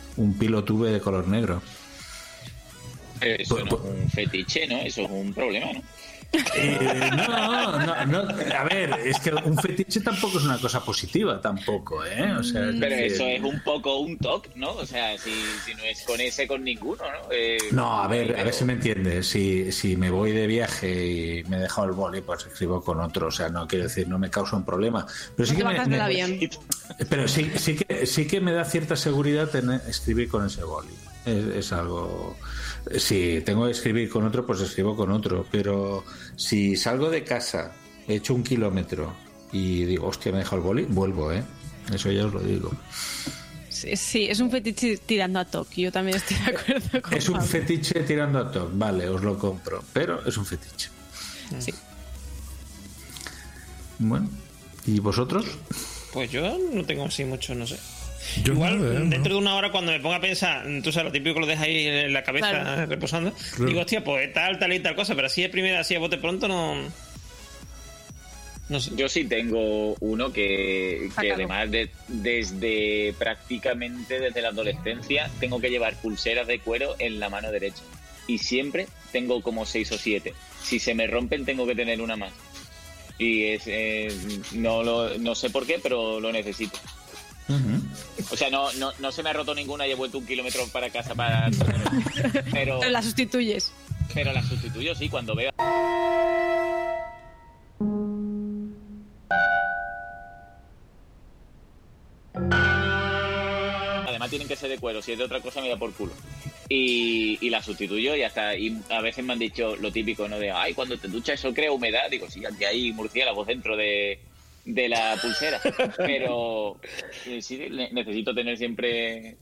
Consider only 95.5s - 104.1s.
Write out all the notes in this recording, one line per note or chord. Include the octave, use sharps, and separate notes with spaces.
F4 E5 A#5
G#3
D5 F5 G5 F#6 G6
F2 C3 F#3
G3 F#6